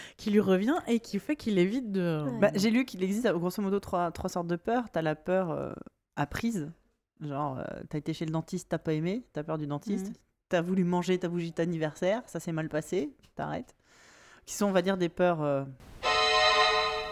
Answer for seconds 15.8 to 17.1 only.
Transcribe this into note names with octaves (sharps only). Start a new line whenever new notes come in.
A4 D#5 F#5 C6 D#6 E6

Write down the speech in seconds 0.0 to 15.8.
qui lui revient et qui fait qu'il évite de. Ouais. Bah, J'ai lu qu'il existe grosso modo trois, trois sortes de peurs. T'as la peur euh, apprise, genre euh, t'as été chez le dentiste, t'as pas aimé, t'as peur du dentiste. Mhm. T'as voulu manger ta bougie d'anniversaire, ça s'est mal passé, t'arrêtes. Qui sont, on va dire, des peurs euh,